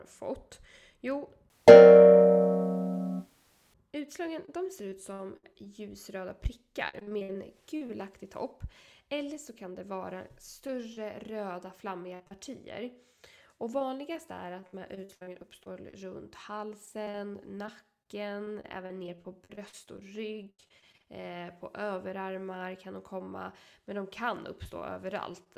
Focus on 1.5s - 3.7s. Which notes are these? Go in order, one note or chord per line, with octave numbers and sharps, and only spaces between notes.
F#3 C4 A#4 D5 D#5 F5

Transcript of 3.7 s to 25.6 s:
utslagen de ser ut som ljusröda prickar med en gulaktig topp. Eller så kan det vara större röda flammiga partier. Och vanligast är att de här utslagen uppstår runt halsen, nacken, även ner på bröst och rygg. Eh, på överarmar kan de komma, men de kan uppstå överallt.